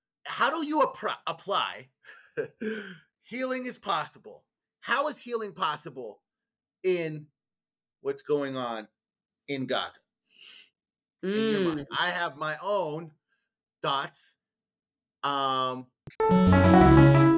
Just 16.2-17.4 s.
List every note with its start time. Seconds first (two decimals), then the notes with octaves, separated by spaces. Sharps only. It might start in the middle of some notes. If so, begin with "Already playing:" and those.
Already playing: A4
16.31 F#3
16.47 F#2
16.52 C#4
16.64 F#3 E4
16.74 F#4
16.80 C#2 E4
16.97 C#3 C#4
17.14 E4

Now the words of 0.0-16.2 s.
how do you apply healing is possible? How is healing possible in what's going on in Gaza? Mm. In I have my own thoughts, um,